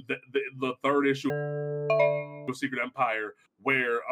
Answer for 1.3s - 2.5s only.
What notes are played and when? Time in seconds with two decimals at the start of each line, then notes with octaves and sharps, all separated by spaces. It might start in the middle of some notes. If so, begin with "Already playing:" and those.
Already playing: D3 A4
1.90 E5
1.99 D5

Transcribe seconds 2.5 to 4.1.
of Secret Empire where